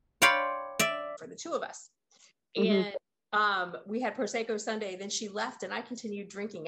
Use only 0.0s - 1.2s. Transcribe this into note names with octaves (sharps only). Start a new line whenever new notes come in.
C#5 D5 F5 G5 B5 C6
D5 E5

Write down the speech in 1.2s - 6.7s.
for the two of us. Mhm. And um, we had Prosecco Sunday. Then she left, and I continued drinking